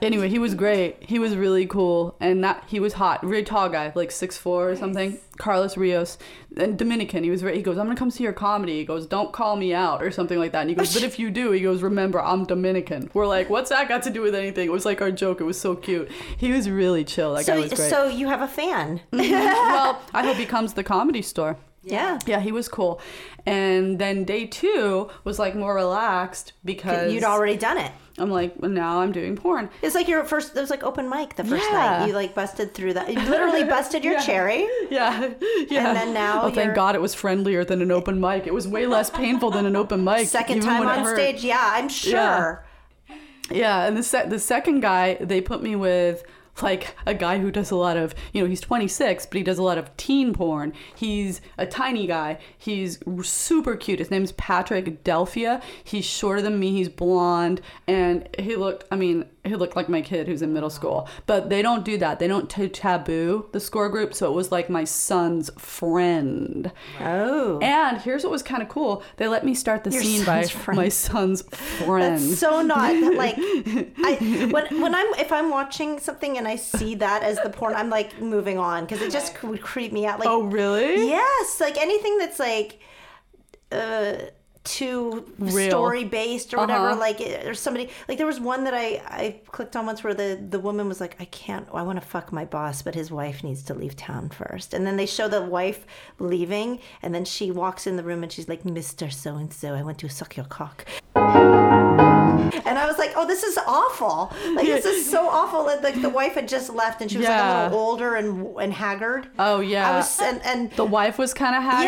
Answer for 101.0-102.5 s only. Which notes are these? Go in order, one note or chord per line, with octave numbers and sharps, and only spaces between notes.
G#2 G#4 B4
G#2 F#4 A#4
G#2 G#4
G#2 F#4 A#4
D#3
G#4 B4
G#2
E2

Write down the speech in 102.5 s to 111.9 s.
and I was like oh this is awful like this is so awful and like the wife had just left and she was like a little older and and haggard Oh, yeah. I was and and the wife was kind of haggard.